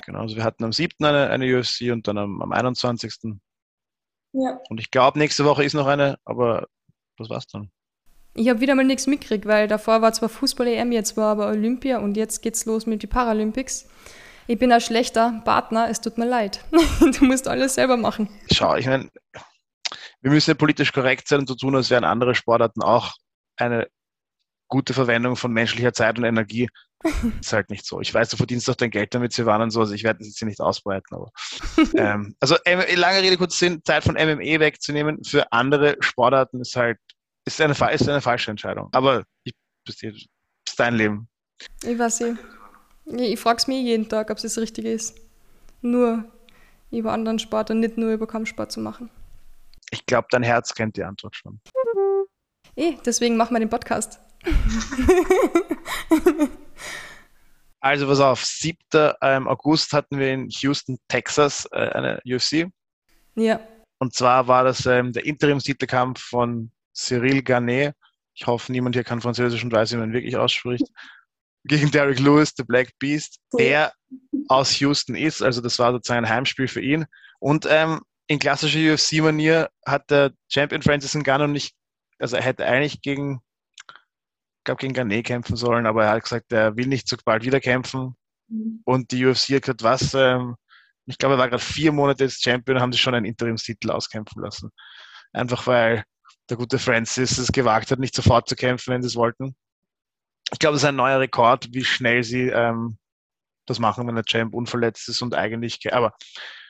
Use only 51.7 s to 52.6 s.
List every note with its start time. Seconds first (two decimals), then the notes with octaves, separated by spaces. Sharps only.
51.75 C5
51.85 A#4
51.95 G4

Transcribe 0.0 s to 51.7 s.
Genau, also wir hatten am 7. eine, eine UFC und dann am, am 21. Ja. Und ich glaube, nächste Woche ist noch eine, aber das war's dann. Ich habe wieder mal nichts mitgekriegt, weil davor war zwar Fußball-EM, jetzt war aber Olympia und jetzt geht's los mit den Paralympics. Ich bin ein schlechter Partner, es tut mir leid. du musst alles selber machen. Schau, ich meine, wir müssen ja politisch korrekt sein und so tun, als wären andere Sportarten auch eine gute Verwendung von menschlicher Zeit und Energie. ist halt nicht so. Ich weiß, du verdienst doch dein Geld damit, sie waren und so, also ich werde das jetzt hier nicht ausbreiten, aber ähm, also lange Rede, kurz Sinn, Zeit von MME wegzunehmen für andere Sportarten ist halt, ist eine, ist eine falsche Entscheidung. Aber ich, ist dein Leben. Ich weiß nicht. Ich frage es mir jeden Tag, ob es das Richtige ist. Nur über anderen Sport und nicht nur über Kampfsport zu machen. Ich glaube, dein Herz kennt die Antwort schon.